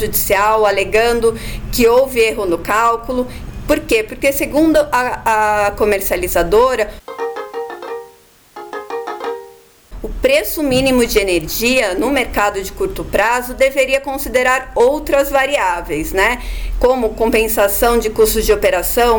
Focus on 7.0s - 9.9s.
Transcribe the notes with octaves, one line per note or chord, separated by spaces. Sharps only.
C5
G4 A#4
G#4 C5
G4 A#4
F4 G#4
C5
G4 A#4
F4 G#4
G#4 C5
G4 A#4
F4 G#4
C5
G4 A#4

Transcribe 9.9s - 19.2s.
o preço mínimo de energia no mercado de curto prazo deveria considerar outras variáveis, né? Como compensação de custos de operação,